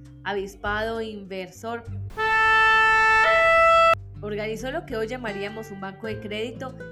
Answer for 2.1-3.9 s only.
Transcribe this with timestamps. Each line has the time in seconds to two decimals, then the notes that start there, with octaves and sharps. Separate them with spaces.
2.19 A4
3.25 E5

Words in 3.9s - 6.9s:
Organizó lo que hoy llamaríamos un banco de crédito